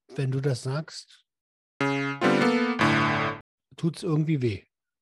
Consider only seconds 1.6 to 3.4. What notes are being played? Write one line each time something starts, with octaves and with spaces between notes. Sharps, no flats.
C#3
D3 G3 B3 C4 F4
A#3 B3 A4
G1 A2 D3